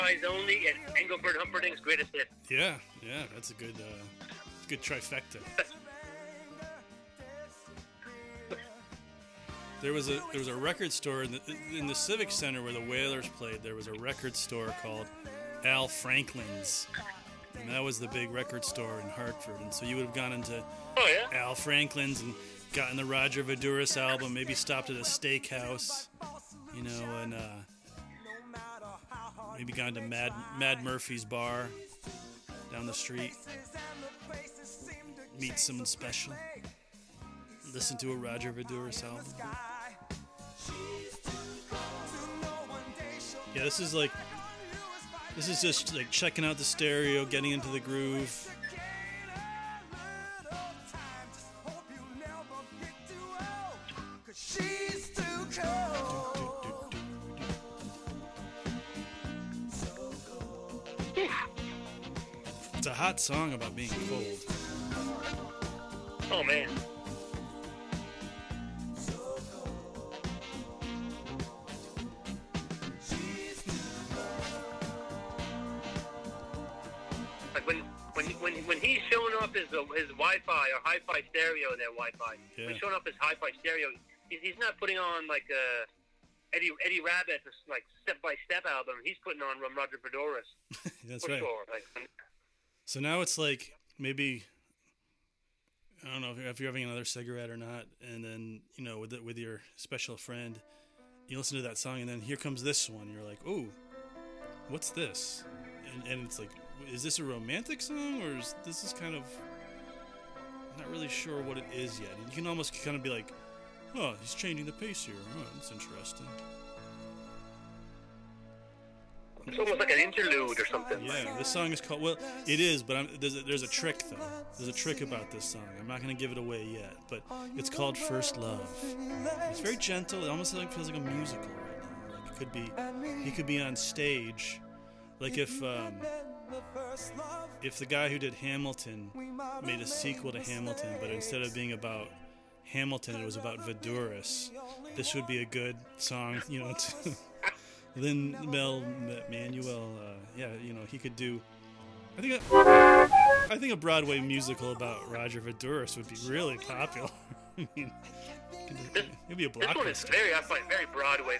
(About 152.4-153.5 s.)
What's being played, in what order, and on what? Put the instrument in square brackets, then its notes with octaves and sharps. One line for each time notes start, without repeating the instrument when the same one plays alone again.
[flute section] D#4 G4 C5 B5
D4 F#4 G#4 C5
G5 G#5
C#5